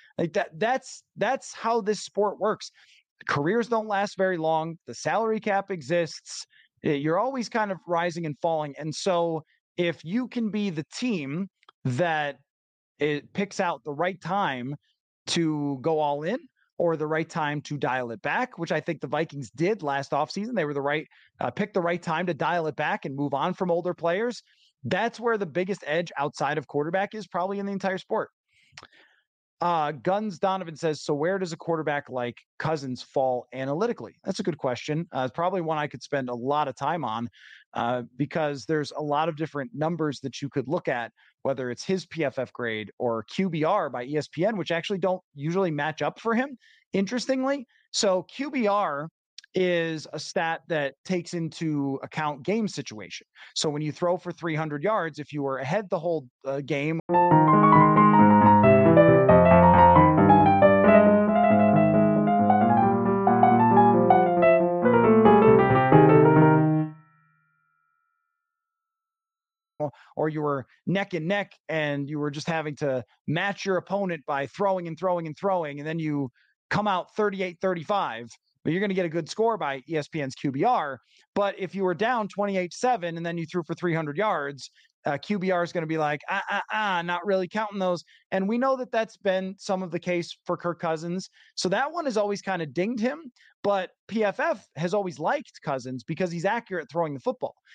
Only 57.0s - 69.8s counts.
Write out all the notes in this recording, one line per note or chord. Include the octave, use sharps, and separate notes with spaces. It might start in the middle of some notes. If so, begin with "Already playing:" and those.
F3 A5
D#3 A#5
C6
G#3
C#6
B5
D#3
C6
G#3 C6
A#5
G#2
A#5
G#2 A#5
C3 E5
E3
D5
C3
F2 D#5
E5
F2
A#5
F2 A#5
D#3 B5
G2
G#5
G2
G5
G2 D5
G#3 E5
D#5
G#3
G#3 E5
F5
E5
G#2 F5
E5
F5
D#3 E5
G#3 E5
G#3
F5
G#2
F#5
A#2 F5
G#5
G5
G3
G3
A#2 F#5
F#5
A#2
A5
G3
G#5
F3
F3 F#5
F5
F3
E5
F3
A#2 B4
A#4
A3 A4
G3 G#4
A4
C3
G4
C3
G4
D#3 G#4
A4
C3
A#4
D#3
A#4